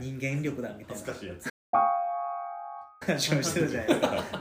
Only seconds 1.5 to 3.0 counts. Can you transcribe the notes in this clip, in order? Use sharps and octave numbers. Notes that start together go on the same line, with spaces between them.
F5 G5 G#5 C#6 D#6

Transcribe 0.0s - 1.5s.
人間力だみたいな。恥ずかしいやつ。